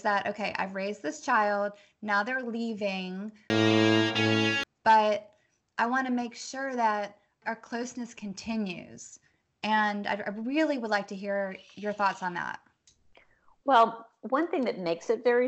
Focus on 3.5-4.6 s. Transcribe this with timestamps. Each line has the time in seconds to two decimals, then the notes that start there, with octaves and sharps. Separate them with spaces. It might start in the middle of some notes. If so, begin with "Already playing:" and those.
Already playing: A2 A#3
4.15 A2 C#4